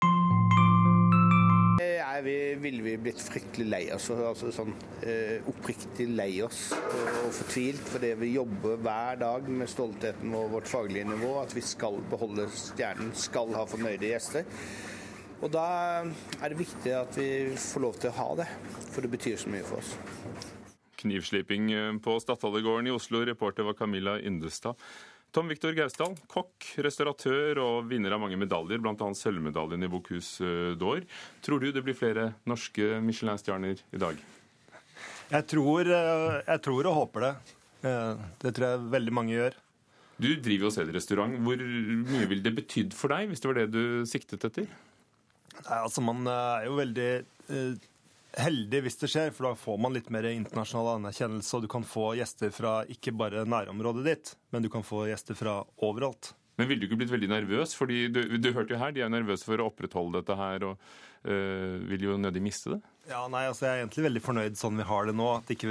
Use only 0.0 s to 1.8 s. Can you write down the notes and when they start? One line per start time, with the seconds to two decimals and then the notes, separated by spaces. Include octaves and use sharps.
0.02 F3 C6
0.31 A2
0.51 C6
0.57 F3 D6
0.85 F3
1.12 F3 E6
1.31 D6
1.40 A2
1.50 C6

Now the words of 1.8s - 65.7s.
er vi, ville vi blitt fryktelig lei oss altså sånn eh, oppriktig lei oss og fortvilt fordi vi jobber hver dag med stoltheten og vårt faglige nivå, at vi skal beholde stjernen, skal ha fornøyde gjester. Og da er det viktig at vi får lov til å ha det, for det betyr så mye for oss. Knivsliping på Stadhallergården i Oslo, reporter var Camilla Yndestad. Tom Viktor Gausdal, kokk, restauratør og vinner av mange medaljer, bl.a. sølvmedaljen i Bocuse d'Or. Tror du det blir flere norske Michelin-stjerner i dag? Jeg tror, eh, jeg tror, og håper det. Eh, det tror jeg veldig mange gjør. Du driver jo selv restaurant. Hvor mye ville det betydd for deg, hvis det var det du siktet etter? Nei, altså Man er jo veldig eh, heldig hvis det skjer, for da får man litt mer internasjonal anerkjennelse, og du kan få gjester fra ikke bare nærområdet ditt, men du kan få gjester fra overalt. Men ville du ikke blitt veldig nervøs? Fordi du, du hørte jo her, de er nervøse for å opprettholde dette her, og øh, vil jo nødig miste det? Ja, nei, altså jeg er egentlig veldig fornøyd sånn vi har det nå, at ikke